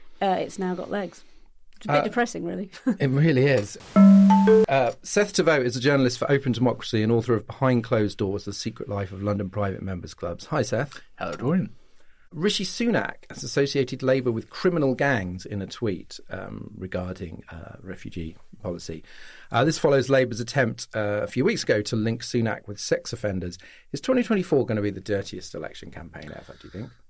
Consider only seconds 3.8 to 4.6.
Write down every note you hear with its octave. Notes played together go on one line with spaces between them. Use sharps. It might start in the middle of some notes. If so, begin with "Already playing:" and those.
G3
A5
A4